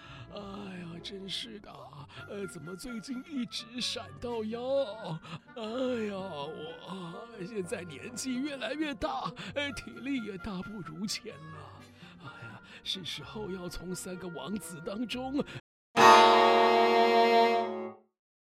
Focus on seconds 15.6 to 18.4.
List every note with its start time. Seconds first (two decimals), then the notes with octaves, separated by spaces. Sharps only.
15.97 A2 G#3 A#3 F#4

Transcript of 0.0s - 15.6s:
哎呀，真是的，呃，怎么最近一直闪到腰？哎呀，我现在年纪越来越大，呃，体力也大不如前了。哎呀，是时候要从三个王子当中